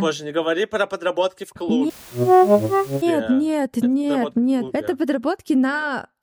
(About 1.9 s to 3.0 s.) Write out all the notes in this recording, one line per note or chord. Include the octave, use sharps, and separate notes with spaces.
B2
F#4
G#3
A2
G4
C#3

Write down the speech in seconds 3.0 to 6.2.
Нет, нет, это нет, нет. Это подработки на